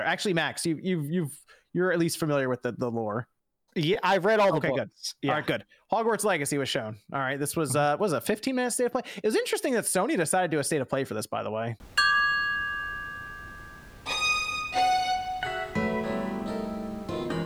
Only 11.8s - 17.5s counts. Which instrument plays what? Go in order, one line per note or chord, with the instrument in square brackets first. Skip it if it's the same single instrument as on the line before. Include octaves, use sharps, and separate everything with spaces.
[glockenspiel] D6 G6 G#6 F7
[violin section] D#6
F#5
[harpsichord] F#4 G#4 A#5 [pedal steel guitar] E5 F#5
[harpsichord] F#3 [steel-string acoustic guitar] A3 [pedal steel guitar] B4
[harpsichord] D3 F#3 B3 [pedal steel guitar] G3 E4
[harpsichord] D#4 A4 A#4
[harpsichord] B2 D#3 C4 [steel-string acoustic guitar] F4
[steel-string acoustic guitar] E2 [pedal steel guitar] G#3 C#4 D#4 [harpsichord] A#4 B5